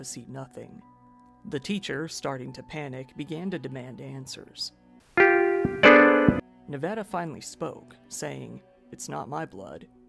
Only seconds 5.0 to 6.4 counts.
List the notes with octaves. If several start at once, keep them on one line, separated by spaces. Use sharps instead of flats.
F4 G4
B3 D4 G#4 A4 C5 D5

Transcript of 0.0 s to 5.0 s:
see nothing. The teacher, starting to panic, began to demand answers.